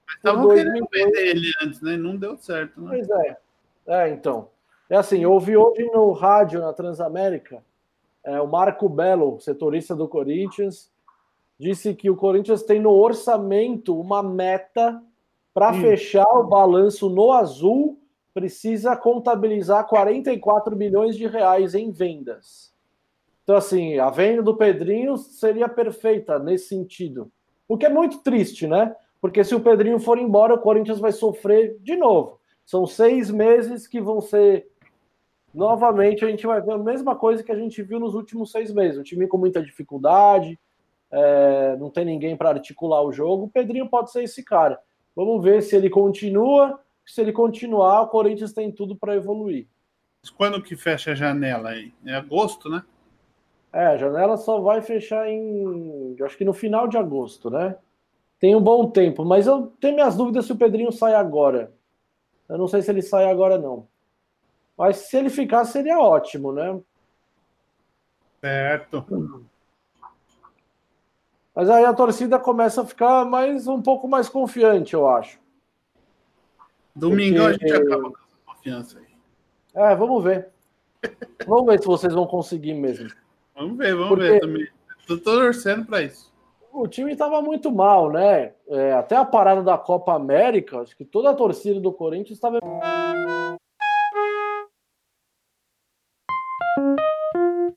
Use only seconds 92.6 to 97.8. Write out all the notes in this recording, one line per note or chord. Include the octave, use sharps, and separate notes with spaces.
E3 F3
E4
F5
B4
G#5
G#4
C6
F5
C#4
D#5
F4